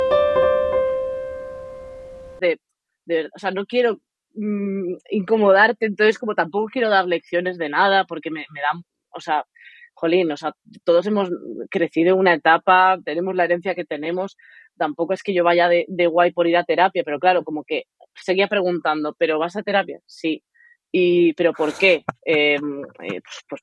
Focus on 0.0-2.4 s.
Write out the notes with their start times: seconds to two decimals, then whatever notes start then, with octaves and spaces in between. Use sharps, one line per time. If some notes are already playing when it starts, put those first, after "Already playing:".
Already playing: C5
0.11 D5
0.36 C5
0.42 D5
0.72 C5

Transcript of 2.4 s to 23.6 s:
De, de, o sea, no quiero mm, incomodarte, entonces como tampoco quiero dar lecciones de nada porque me, me dan, o sea, jolín, o sea, todos hemos crecido en una etapa, tenemos la herencia que tenemos, tampoco es que yo vaya de, guay por ir a terapia, pero claro, como que seguía preguntando, ¿pero vas a terapia? Sí. Y, ¿pero por qué? Em, eh, pues,